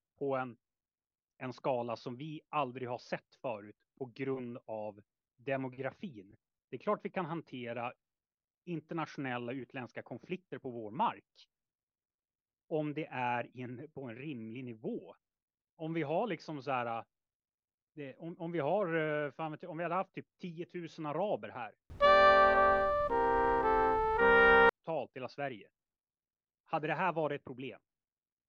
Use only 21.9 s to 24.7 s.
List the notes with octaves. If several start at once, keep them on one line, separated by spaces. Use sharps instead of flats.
A3 C4 G4 D5
D5
C4 E4 G4 A#4
A4
G3 C4 G4 A#4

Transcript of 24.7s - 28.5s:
totalt i hela Sverige. Hade det här varit ett problem?